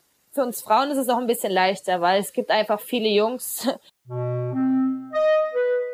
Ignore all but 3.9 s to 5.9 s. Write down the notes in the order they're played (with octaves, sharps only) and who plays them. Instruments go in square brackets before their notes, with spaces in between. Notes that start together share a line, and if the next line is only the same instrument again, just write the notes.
[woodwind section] B2
C4
D#5
B4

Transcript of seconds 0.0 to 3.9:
für uns Frauen ist es auch ein bisschen leichter, weil es gibt einfach viele Jungs